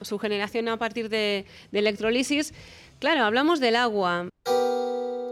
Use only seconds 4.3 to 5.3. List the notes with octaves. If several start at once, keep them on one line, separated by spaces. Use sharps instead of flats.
B3 G4 A#4